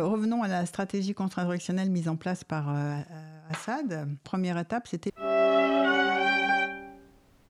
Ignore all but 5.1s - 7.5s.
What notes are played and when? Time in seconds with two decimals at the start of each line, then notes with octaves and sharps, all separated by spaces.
5.21 G3 C#4 E5
5.87 F#5
6.21 G5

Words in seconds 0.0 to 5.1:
revenons à la stratégie contre-insurrectionnelle mise en place par euh, Assad. Première étape, c'était